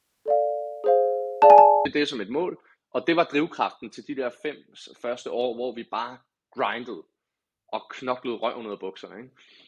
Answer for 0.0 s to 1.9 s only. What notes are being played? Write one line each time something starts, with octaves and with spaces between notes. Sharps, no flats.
A4 D5 F5
G#4 C5 F5
G#4 D5 F5 A5
G#5
A5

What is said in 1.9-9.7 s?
vi det som et mål, og det var drivkraften til de der fem første år, hvor vi bare grindede og knoklede røven ud af bukserne. Ikke?